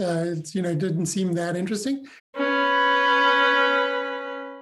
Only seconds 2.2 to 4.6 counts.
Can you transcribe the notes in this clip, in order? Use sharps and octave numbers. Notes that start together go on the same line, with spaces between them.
C#4 B4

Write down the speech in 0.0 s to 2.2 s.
Uh, it's you know it didn't seem that interesting.